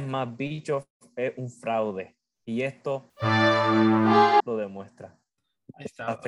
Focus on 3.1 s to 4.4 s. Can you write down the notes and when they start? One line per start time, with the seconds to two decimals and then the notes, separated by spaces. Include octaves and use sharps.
3.22 A2 D5
4.06 F4 G4 G#4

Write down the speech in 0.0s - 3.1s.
más, Bischoff es un fraude y esto